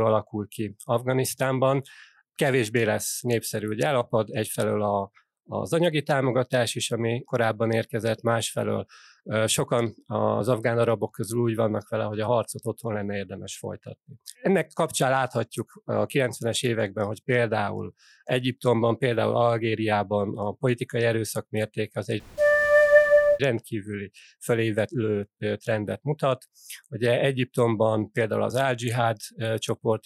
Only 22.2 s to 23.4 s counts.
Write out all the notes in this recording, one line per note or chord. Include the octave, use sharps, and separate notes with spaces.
D5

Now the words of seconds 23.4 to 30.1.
rendkívüli felévetlő trendet mutat. Ugye Egyiptomban például az Al-Jihad csoport,